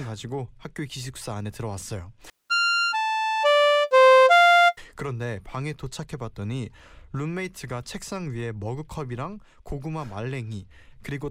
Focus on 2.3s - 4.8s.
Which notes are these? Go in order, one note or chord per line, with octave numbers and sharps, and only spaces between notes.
F6
A5
D5
C5
F5